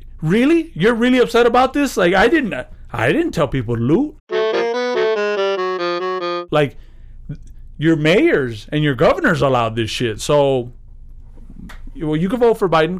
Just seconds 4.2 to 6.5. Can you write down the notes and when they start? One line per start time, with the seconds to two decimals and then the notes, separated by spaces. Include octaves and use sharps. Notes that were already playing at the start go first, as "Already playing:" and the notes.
4.32 F#3 A3
4.53 F3 G3 A#3
4.74 B3
4.95 F#3 A3
5.16 G#3
5.37 G3
5.57 F#3
5.78 F3
6.00 F#3
6.20 F3